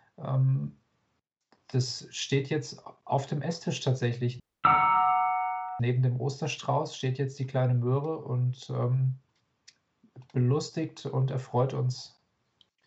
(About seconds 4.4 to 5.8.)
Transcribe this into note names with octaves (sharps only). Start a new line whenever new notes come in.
F#5 A#5 D6 E6